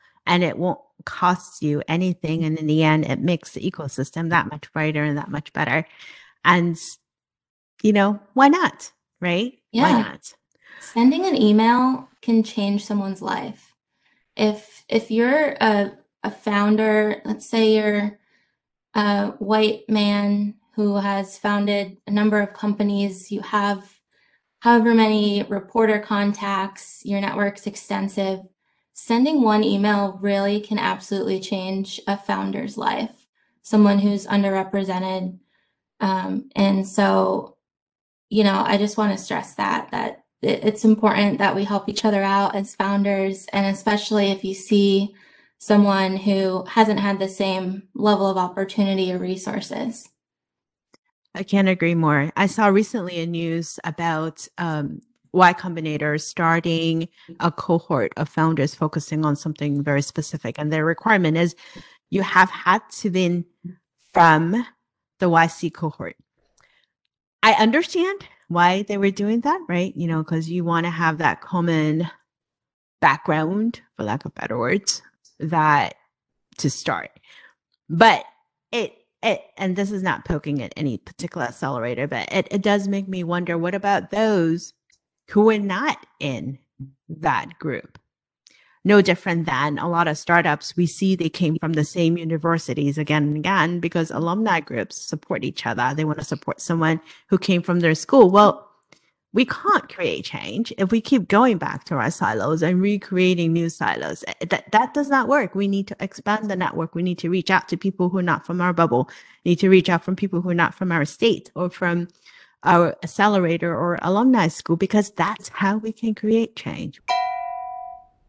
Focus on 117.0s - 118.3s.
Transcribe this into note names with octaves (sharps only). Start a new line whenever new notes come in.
F5 F#5 B5 D7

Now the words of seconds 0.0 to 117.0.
and it won't cost you anything. And in the end, it makes the ecosystem that much brighter and that much better. And, you know, why not? Right? Yeah. Why not? Sending an email can change someone's life. If if you're a, a founder, let's say you're a white man who has founded a number of companies. You have however many reporter contacts, your network's extensive. Sending one email really can absolutely change a founder's life, someone who's underrepresented. Um, and so, you know, I just want to stress that, that it's important that we help each other out as founders. And especially if you see someone who hasn't had the same level of opportunity or resources. I can't agree more. I saw recently a news about um, Y Combinator starting a cohort of founders focusing on something very specific. And their requirement is you have had to been from the YC cohort. I understand why they were doing that, right? You know, because you want to have that common background, for lack of better words, that to start. But it it, and this is not poking at any particular accelerator, but it, it does make me wonder what about those who are not in that group? No different than a lot of startups. We see they came from the same universities again and again because alumni groups support each other. They want to support someone who came from their school. Well, we can't create change if we keep going back to our silos and recreating new silos. Eh, that, that does not work. We need to expand the network. We need to reach out to people who are not from our bubble. We need to reach out from people who are not from our state or from our accelerator or alumni school because that's how we can create change.